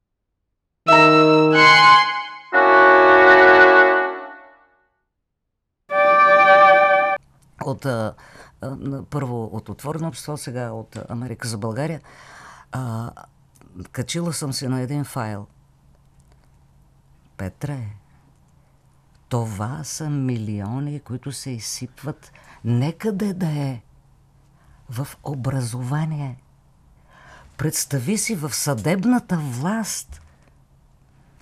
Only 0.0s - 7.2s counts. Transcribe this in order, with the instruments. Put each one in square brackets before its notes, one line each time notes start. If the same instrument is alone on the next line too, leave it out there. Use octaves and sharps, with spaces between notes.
[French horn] D#3 [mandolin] E5 A#5 [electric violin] E6
[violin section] G#5 C6 [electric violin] F#6 C#7
[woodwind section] A#3 C#4 D4 E4 F#4
[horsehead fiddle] D5 G5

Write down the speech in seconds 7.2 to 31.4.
от, а, първо от Отворено общество, сега от Америка за България. А, качила съм се на един файл. Петре, това са милиони, които се изсипват некъде да е в образование. Представи си в съдебната власт.